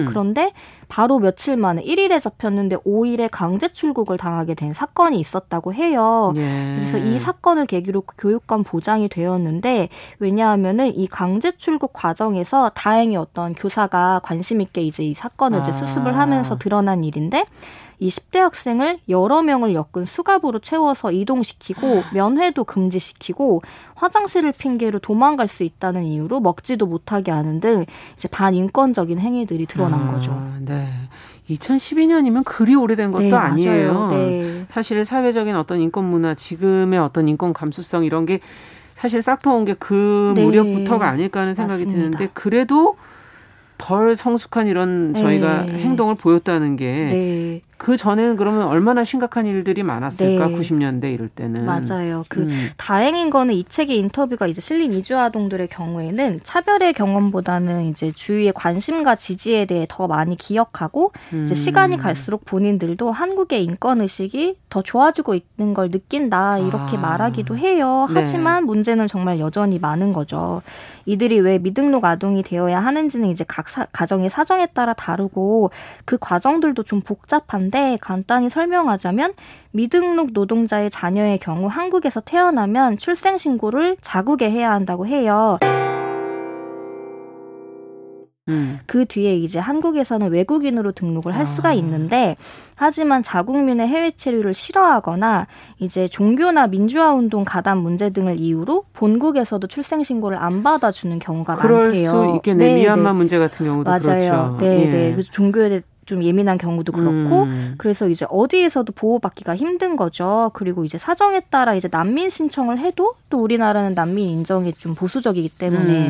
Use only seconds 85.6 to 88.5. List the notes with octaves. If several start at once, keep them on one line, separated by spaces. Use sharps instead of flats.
C3 E3 A#3 G4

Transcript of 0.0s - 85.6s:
음. 그런데 바로 며칠 만에 1일에 잡혔는데 5일에 강제 출국을 당하게 된 사건이 있었다고 해요. 예. 그래서 이 사건을 계기로 교육권 보장이 되었는데 왜냐하면은 이 강제 출국 과정에서 다행히 어떤 교사가 관심 있게 이제 이 사건을 아. 이제 수습을 하면서 드러난 일인데 이 10대 학생을 여러 명을 엮은 수갑으로 채워서 이동시키고 면회도 금지시키고 화장실을 핑계로 도망갈 수 있다는 이유로 먹지도 못하게 하는 등 이제 반인권적인 행위들이 드러난 아, 거죠. 네. 2012년이면 그리 오래된 것도 네, 아니에요. 네. 사실 사회적인 어떤 인권 문화, 지금의 어떤 인권 감수성 이런 게 사실 싹터온 게그 무렵부터가 아닐까 하는 생각이 맞습니다. 드는데 그래도 덜 성숙한 이런 저희가 네. 행동을 보였다는 게 네. 그 전에는 그러면 얼마나 심각한 일들이 많았을까? 네. 90년대 이럴 때는. 맞아요. 그 음. 다행인 거는 이 책의 인터뷰가 이제 실린 이주 아동들의 경우에는 차별의 경험보다는 이제 주위의 관심과 지지에 대해 더 많이 기억하고 음. 이제 시간이 갈수록 본인들도 한국의 인권 의식이 더 좋아지고 있는 걸 느낀다 이렇게 아. 말하기도 해요. 네. 하지만 네. 문제는 정말 여전히 많은 거죠. 이들이 왜 미등록 아동이 되어야 하는지는 이제 각 사, 가정의 사정에 따라 다르고 그 과정들도 좀 복잡한 건데 간단히 설명하자면 미등록 노동자의 자녀의 경우 한국에서 태어나면 출생 신고를 자국에 해야 한다고 해요.